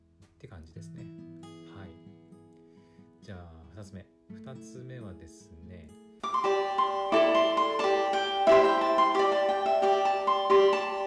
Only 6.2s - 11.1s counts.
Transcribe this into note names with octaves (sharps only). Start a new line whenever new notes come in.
D6
C6
G4 D5 A5
C6
E4 A4 D5 D6
C6
C6
G4 D5 A5
G5
E4 G4 C5 E5
G5
A5
C6
G4 D5 D6
A5
G5
E5
G4 D5 G5
A5
C6
G4 D5 C6
A5